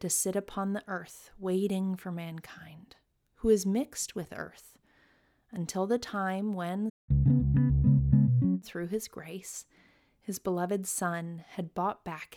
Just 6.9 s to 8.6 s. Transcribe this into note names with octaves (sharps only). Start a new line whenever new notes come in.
C#2
C#3 G#3 B3
C#2
C#3 G#3 B3
C#2
C#3 G#3 B3
C#2
C#3 G#3 B3
B2
F#3 C#4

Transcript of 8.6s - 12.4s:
through his grace, his beloved Son had bought back